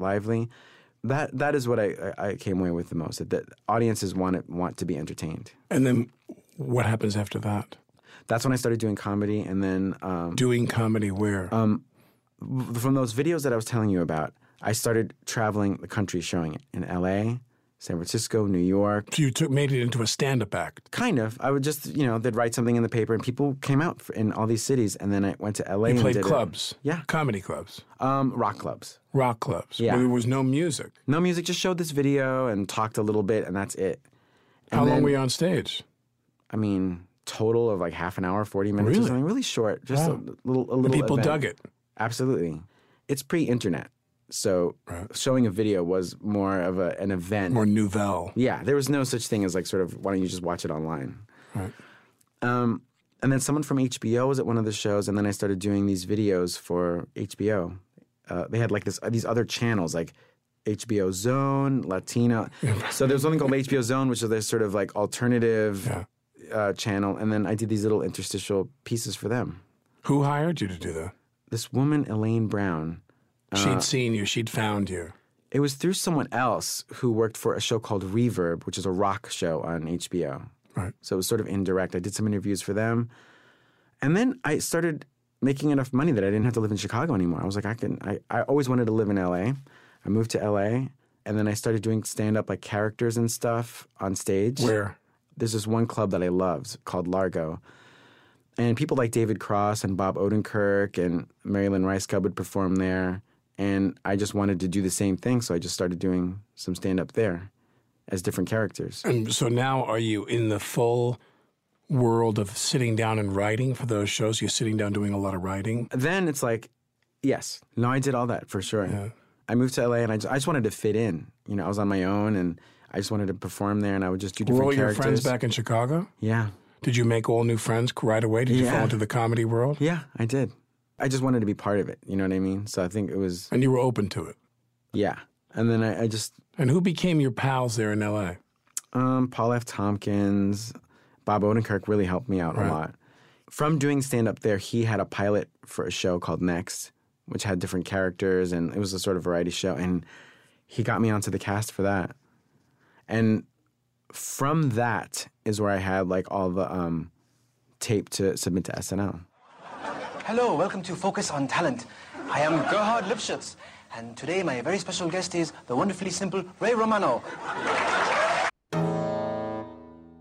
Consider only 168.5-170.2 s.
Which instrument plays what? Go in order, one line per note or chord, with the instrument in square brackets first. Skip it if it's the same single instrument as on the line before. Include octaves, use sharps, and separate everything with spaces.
[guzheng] E2 [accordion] A2 [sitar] A3 D#4 D#5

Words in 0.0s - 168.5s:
lively. That that is what I, I came away with the most. That, that audiences want it, want to be entertained. And then what happens after that? That's when I started doing comedy, and then um, Doing comedy where? Um, from those videos that I was telling you about, I started traveling the country showing it in L.A., San Francisco, New York. So you took made it into a stand-up act. Kind of. I would just, you know, they'd write something in the paper, and people came out in all these cities. And then I went to L.A. You and played did it. clubs. Yeah, Comedy clubs. um, rock clubs. Rock clubs. Yeah. Where there was no music. No music. Just showed this video and talked a little bit, and that's it. And How long were you on stage? I mean, total of like half an hour, forty minutes Really? or something. Really short. Just Wow. a little. A And little. people event. dug it. Absolutely. It's pre-internet, so showing a video was more of a, an event. More nouvelle. Yeah, there was no such thing as like sort of why don't you just watch it online? Right. Um, and then someone from HBO was at one of the shows, and then I started doing these videos for HBO. Uh, they had like this these other channels like HBO Zone, Latino. so there's something called HBO Zone, which is this sort of like alternative uh, channel, and then I did these little interstitial pieces for them. Who hired you to do that? This woman, Elaine Brown. Uh, She'd seen you. She'd found you. It was through someone else who worked for a show called Reverb, which is a rock show on HBO. Right. So it was sort of indirect. I did some interviews for them. And then I started making enough money that I didn't have to live in Chicago anymore. I was like, I can I, I always wanted to live in LA. I moved to LA and then I started doing stand up like characters and stuff on stage. Where? There's this one club that I loved called Largo. And people like David Cross and Bob Odenkirk and Marilyn Rice Cub would perform there. And I just wanted to do the same thing, so I just started doing some stand up there as different characters. And so now are you in the full world of sitting down and writing for those shows? You're sitting down doing a lot of writing? Then it's like, yes, no, I did all that for sure. I moved to LA and I just, I just wanted to fit in. You know, I was on my own and I just wanted to perform there and I would just do Were different all your friends back in Chicago? Yeah. Did you make all new friends right away? Did you Yeah. fall into the comedy world? Yeah, I did. I just wanted to be part of it. You know what I mean? So I think it was. And you were open to it? Yeah. And then I, I just. And who became your pals there in LA? Um, Paul F. Tompkins, Bob Odenkirk really helped me out Right. a lot. From doing stand up there, he had a pilot for a show called Next, which had different characters and it was a sort of variety show. And he got me onto the cast for that. And from that is where I had like all the um, tape to submit to SNL. Hello, welcome to Focus on Talent. I am Gerhard Lipschitz, and today my very special guest is the wonderfully simple Ray Romano.